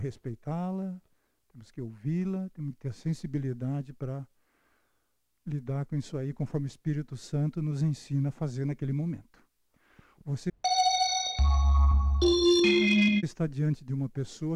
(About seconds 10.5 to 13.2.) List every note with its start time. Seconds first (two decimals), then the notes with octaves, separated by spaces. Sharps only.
10.64 F#5
11.39 C#2
12.22 F4
12.64 G#3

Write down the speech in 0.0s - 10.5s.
respeitá-la, temos que ouvi-la, temos que ter sensibilidade para lidar com isso aí conforme o Espírito Santo nos ensina a fazer naquele momento. Você